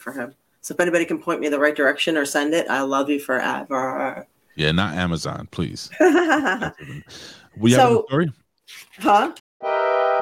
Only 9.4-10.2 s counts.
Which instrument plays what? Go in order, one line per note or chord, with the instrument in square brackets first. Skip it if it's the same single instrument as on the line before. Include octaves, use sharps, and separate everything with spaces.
[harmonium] G4 A#4 B4 D#5 E5 G5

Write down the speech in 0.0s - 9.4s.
for him. So if anybody can point me the right direction or send it, I love you forever. Yeah, not Amazon, please. We have So- a story. Huh?